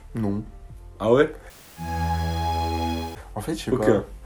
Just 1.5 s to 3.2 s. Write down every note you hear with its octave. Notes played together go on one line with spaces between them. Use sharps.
E2 G#5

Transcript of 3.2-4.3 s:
En fait, je sais Ok. pas.